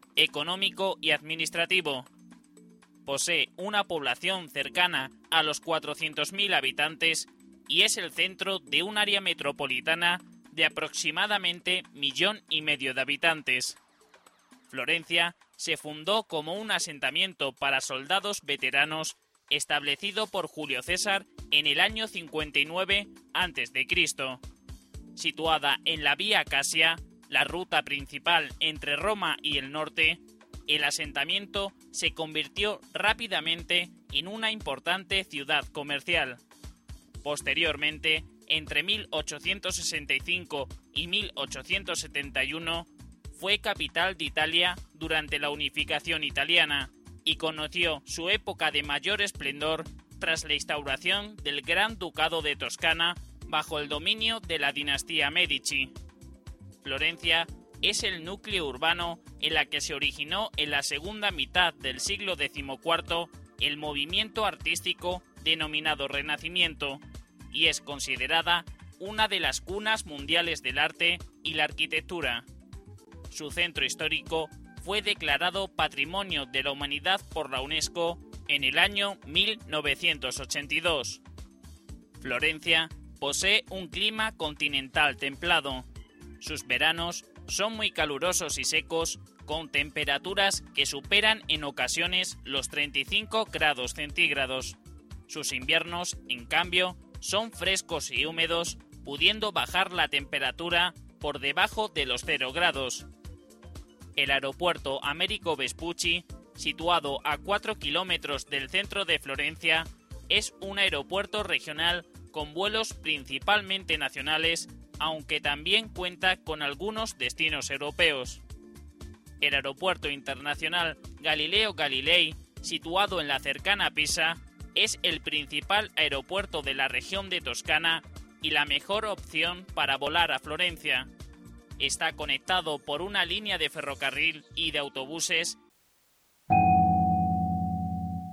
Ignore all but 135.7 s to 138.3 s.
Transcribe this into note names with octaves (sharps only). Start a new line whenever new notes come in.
F2 G#2 E3 F#5 G5 D#7